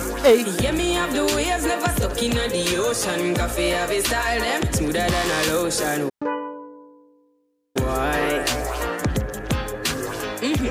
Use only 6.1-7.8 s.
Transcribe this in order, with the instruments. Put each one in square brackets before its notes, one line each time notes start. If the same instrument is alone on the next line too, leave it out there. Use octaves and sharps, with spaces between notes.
[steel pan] D4 B4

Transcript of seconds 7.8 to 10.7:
Why?